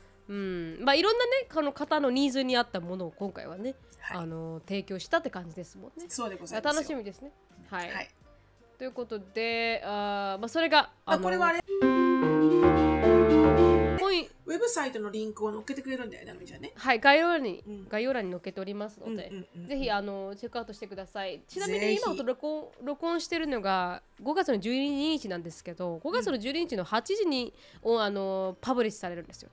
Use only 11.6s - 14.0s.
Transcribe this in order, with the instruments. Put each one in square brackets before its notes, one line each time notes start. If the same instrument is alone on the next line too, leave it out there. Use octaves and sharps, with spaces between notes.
[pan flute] G4
[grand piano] C4
[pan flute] F4
[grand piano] D#3 [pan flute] D#4
[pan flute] D#4
F4
[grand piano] D#2
[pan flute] D#4
[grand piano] A3 [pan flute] F4
[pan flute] D#4
[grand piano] D#2
[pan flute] F4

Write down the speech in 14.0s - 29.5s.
コインウェブサイトのリンクを載っけてくれるんだよね、なみちゃんね。はい概要欄に、うん。概要欄に載っけておりますので、うんうんうんうん。ぜひあのチェックアウトしてください。ちなみに今と録音録音してるのが5月の12日なんですけど5月の12日の8時に、おあのパブリッシュされるんですよ。